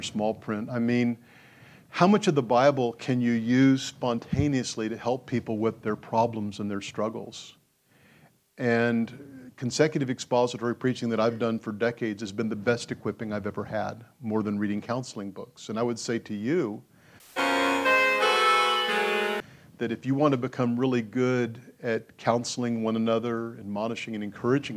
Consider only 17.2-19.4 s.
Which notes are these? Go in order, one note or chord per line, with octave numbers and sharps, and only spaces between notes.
F#2 B2 C#4 F4 F#4 C5
G#3 C5 D#5
A3 F#4 G#4 A4 B4
F#3 G#3 A3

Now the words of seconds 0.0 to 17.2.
small print. I mean, how much of the Bible can you use spontaneously to help people with their problems and their struggles? And consecutive expository preaching that I've done for decades has been the best equipping I've ever had, more than reading counseling books. And I would say to you